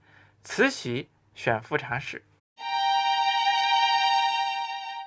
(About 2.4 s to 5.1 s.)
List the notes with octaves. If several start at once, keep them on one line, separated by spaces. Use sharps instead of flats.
G5 A#5